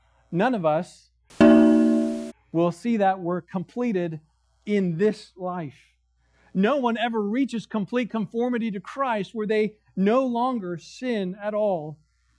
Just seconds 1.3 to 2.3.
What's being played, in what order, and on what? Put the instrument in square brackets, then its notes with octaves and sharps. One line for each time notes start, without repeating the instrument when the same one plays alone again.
[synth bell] A#3 D#4 F#4 D5 E5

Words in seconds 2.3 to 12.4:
will see that work completed in this life. No one ever reaches complete conformity to Christ where they no longer sin at all